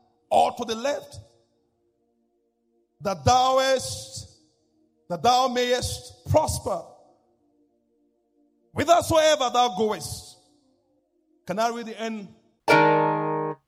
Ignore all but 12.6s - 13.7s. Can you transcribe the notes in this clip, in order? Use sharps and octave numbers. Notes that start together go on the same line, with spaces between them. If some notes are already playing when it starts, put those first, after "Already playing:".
D#3 G#3 A#4 D5 A5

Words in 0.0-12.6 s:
or to the left, that thou est, that thou mayest prosper whithersoever thou goest. Can I read the N,